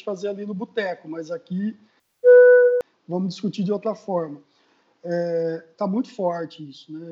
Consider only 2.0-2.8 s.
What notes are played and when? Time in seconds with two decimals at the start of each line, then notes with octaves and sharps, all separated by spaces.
2.24 B4